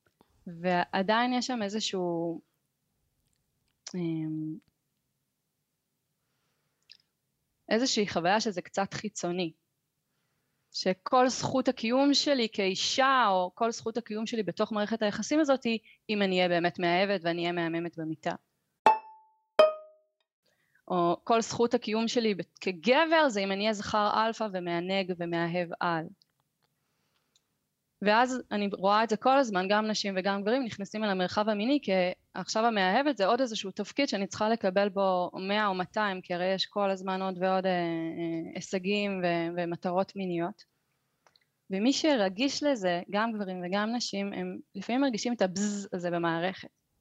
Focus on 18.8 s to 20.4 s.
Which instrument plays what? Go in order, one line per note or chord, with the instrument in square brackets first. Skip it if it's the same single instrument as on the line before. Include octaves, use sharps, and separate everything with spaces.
[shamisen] A5
D#5